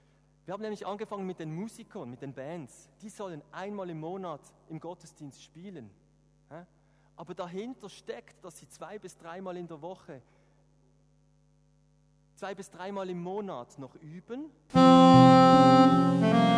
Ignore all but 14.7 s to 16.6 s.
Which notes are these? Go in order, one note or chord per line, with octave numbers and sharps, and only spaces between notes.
F3 C4
C3
C#4
F3
A3
G3 A#3